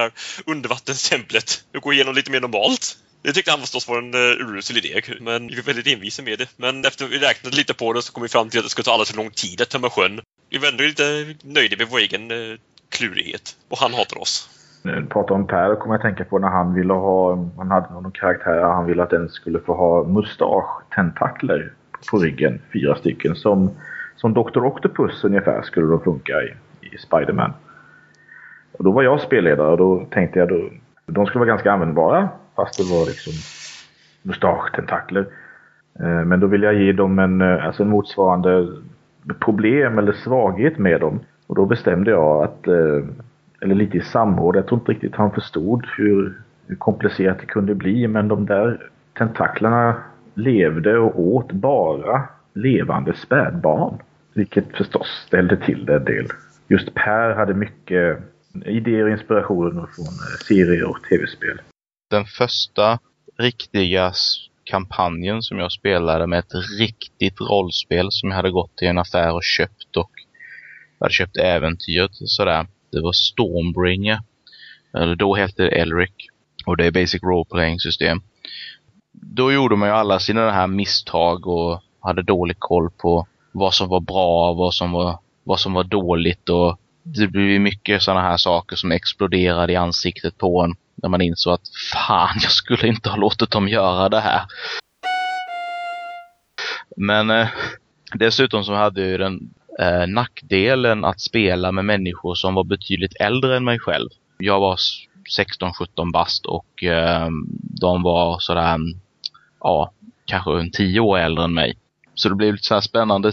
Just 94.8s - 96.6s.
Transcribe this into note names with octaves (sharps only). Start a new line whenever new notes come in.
F#5
F5